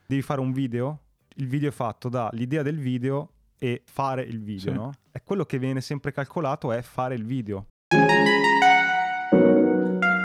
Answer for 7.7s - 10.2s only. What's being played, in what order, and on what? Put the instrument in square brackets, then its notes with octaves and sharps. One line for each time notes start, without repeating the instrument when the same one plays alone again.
[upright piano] F3 G#3 C#4 [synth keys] G#5
[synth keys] A#5
B5
A#5
F#5
[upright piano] F#3 B3 D#4 A#4 C#5
[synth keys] F5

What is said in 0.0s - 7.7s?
Devi fare un video, il video è fatto dall'idea del video e fare il video, sì. no? E quello che viene sempre calcolato è fare il video.